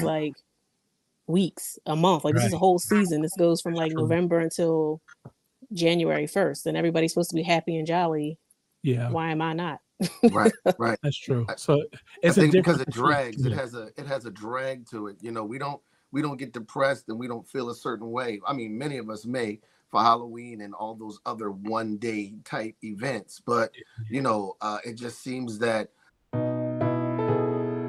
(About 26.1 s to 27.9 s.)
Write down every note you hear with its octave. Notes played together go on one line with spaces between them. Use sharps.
B2 D#4
B2 E4
A4
B2 G#4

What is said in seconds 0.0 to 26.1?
is like weeks, a month. Like right. this is a whole season. This goes from like November until January 1st, and everybody's supposed to be happy and jolly. Yeah. Why am I not? right, right. That's true. So it's because it drags. It has a it has a drag to it. You know, we don't we don't get depressed and we don't feel a certain way. I mean, many of us may for Halloween and all those other one day type events, but you know, uh, it just seems that